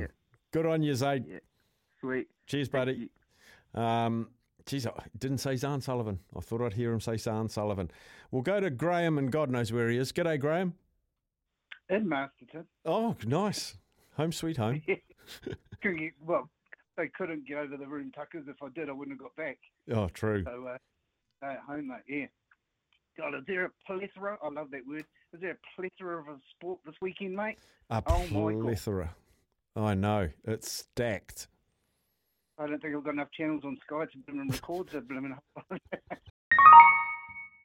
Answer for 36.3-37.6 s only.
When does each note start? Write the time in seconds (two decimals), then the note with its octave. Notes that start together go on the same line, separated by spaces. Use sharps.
36.51 A#6
36.59 C#6
36.66 D#6
36.73 A#5
36.80 C#7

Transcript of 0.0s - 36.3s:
Yeah. Good on you, Zaid. yeah, sweet. Cheers, buddy. Um, geez, I didn't say Zarn Sullivan. I thought I'd hear him say Zarn Sullivan. We'll go to Graham, and God knows where he is. G'day, Graham. in Masterton. Oh, nice. Home sweet home. Well, they couldn't get over the room tuckers. If I did, I wouldn't have got back. Oh, true. So uh, at home, mate, yeah. God, is there a plethora? I love that word. Is there a plethora of a sport this weekend, mate? A Oh, plethora. I know. It's stacked. I don't think I've got enough channels on Sky to blooming record the blooming.